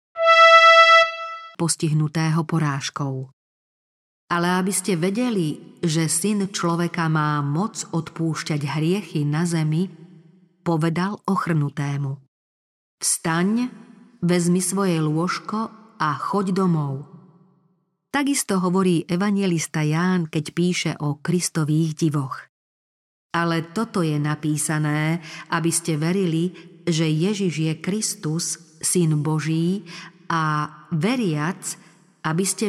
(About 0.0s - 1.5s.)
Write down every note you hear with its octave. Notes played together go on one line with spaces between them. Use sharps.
E5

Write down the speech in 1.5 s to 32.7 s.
postihnutého porážkou. Ale aby ste vedeli, že syn človeka má moc odpúšťať hriechy na zemi, povedal ochrnutému. Vstaň, vezmi svoje lôžko a choď domov. Takisto hovorí evangelista Ján, keď píše o Kristových divoch. Ale toto je napísané, aby ste verili, že Ježiš je Kristus, Syn Boží a veriac, aby ste